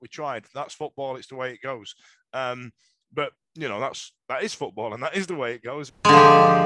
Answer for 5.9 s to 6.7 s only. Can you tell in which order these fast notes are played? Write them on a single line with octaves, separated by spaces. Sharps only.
G#3 D3 F3 G4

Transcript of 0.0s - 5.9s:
We tried. That's football. It's the way it goes. Um, but you know that's that is football and that is the way it goes.